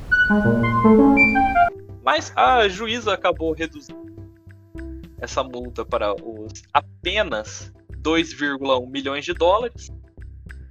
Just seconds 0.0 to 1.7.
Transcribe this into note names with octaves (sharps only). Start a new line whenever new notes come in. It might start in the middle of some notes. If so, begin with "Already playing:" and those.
F#6
G#3
A#2
C6
A3
C#4
D7
G5
F5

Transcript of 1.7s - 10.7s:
Mas a juíza acabou reduzindo essa multa para os apenas 2,1 milhões de dólares.